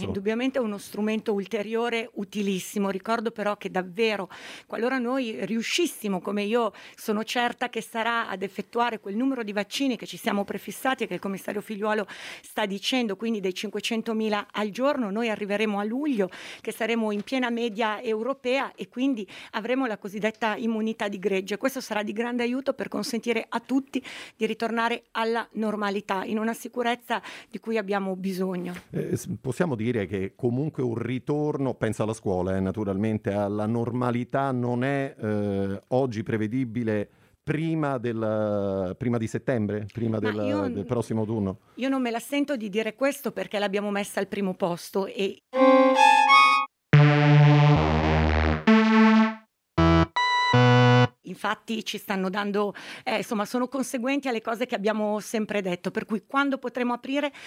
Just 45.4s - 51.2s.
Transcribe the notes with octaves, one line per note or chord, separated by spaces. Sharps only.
C4 C#4
G#5 A5
C#6 D#6
D3
D#2
D#2
A3
E2
B5
B2